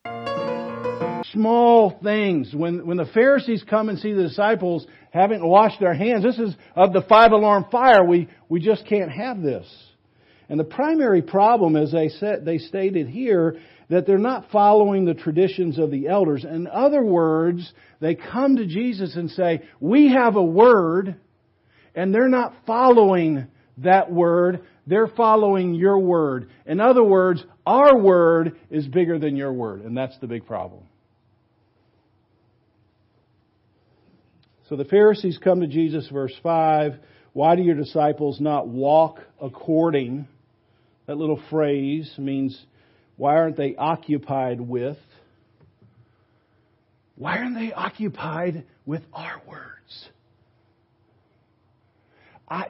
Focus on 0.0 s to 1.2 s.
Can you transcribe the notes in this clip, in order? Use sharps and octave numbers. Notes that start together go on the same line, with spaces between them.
A#2 F5
C#5
F3 A#3
B4
A#2
B4
F3 A#3 B4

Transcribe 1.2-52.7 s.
small things. When, when the Pharisees come and see the disciples haven't washed their hands, this is of the five alarm fire. We, we just can't have this. And the primary problem, as they said, they stated here, that they're not following the traditions of the elders. In other words, they come to Jesus and say, we have a word, and they're not following that word, they're following your word. In other words, our word is bigger than your word, and that's the big problem. So the Pharisees come to Jesus, verse 5. Why do your disciples not walk according? That little phrase means why aren't they occupied with? Why aren't they occupied with our words? I,